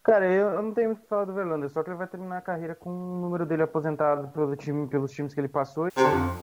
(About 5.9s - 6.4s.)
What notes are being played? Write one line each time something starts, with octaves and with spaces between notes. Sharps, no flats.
C3
D3
F2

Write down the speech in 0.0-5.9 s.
Cara, eu, eu, não tenho muito o que falar do Verlander, só que ele vai terminar a carreira com o número dele aposentado pelo time, pelos times que ele passou